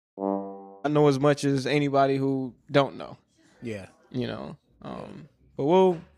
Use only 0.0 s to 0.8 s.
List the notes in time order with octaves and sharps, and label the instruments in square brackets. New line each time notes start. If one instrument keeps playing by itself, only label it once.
[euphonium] G2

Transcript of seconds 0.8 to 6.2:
i know as much as anybody who don't know Yeah. you know um but we'll